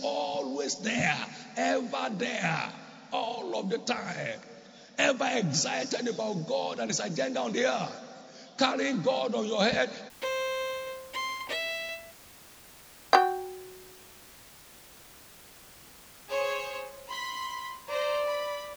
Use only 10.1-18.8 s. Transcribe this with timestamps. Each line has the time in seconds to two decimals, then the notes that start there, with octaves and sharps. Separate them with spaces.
10.22 C5
11.14 C6
11.49 E5
13.13 F#4 G5
16.30 G#4 C5 C#5
17.08 B5 C6 B6
17.89 C5 D5 A#5
18.27 B5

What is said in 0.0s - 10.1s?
always there, ever there, all of the time. Ever excited about God and His agenda on the earth. Carrying God on your head,